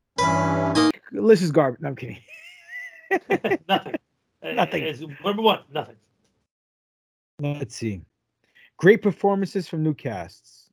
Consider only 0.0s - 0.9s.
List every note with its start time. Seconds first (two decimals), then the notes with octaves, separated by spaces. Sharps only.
0.19 G2 E3 C#4 B4
0.75 A#3 D#4 D#5 G#5